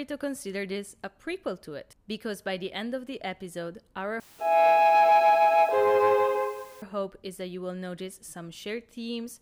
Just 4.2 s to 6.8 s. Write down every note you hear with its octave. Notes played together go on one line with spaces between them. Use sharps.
E5 G#5
G#4 C5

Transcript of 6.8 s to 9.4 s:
hope is that you will notice some shared themes,